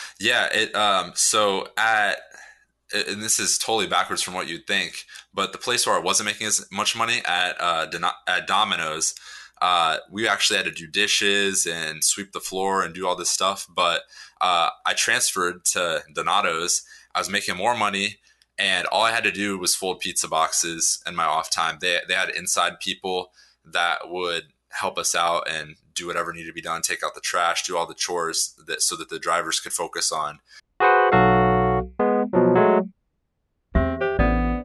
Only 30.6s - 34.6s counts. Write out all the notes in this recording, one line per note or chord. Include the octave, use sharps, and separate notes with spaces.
F#4 G#4 B4 C5 F#5
B1 F#3 F#4 A4 F5
G#3 B3
B2 F3 F#3
F#3 G#3 A3
E2 C4 G4 C5 E5
G4 C5
A1 B3 D4 D5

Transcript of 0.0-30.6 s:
Yeah. It. Um. So at and this is totally backwards from what you'd think, but the place where I wasn't making as much money at uh, at Domino's, uh, we actually had to do dishes and sweep the floor and do all this stuff. But uh, I transferred to Donato's. I was making more money and all I had to do was fold pizza boxes in my off time. They they had inside people that would help us out and do whatever needed to be done, take out the trash, do all the chores that so that the drivers could focus on